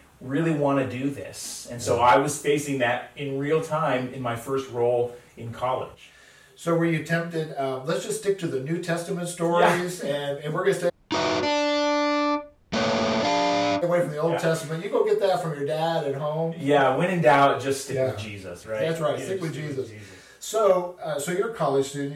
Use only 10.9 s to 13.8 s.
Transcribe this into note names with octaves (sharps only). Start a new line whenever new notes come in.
D#4 F#4 B4 E5
D4
A3 A#3 B4 C#5
D4 F5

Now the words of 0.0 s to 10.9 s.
really want to do this, and so I was facing that in real time in my first role in college. So were you tempted? Uh, let's just stick to the New Testament stories, and, and we're going to stay